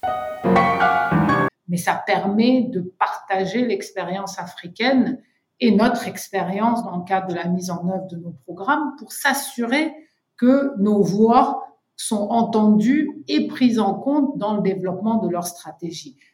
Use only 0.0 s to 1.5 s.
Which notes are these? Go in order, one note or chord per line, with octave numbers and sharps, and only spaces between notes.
D#5 F#5
F#2 C#3 F3 A#3
F5 G5 C#6 B6 C#7
F5 F#5 G#5 D6 F6 F#6
E2 G#2 D3
C3 D4 C#6 G#6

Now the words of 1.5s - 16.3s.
mais ça permet de partager l'expérience africaine et notre expérience dans le cadre de la mise en œuvre de nos programmes pour s'assurer que nos voix sont entendues et prises en compte dans le développement de leur stratégie.